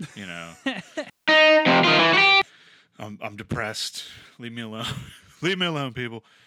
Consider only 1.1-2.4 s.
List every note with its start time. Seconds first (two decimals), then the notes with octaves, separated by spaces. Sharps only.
1.29 D#4
1.66 F2 C3
1.84 D#3 F4
1.99 E3
2.13 F#4 G4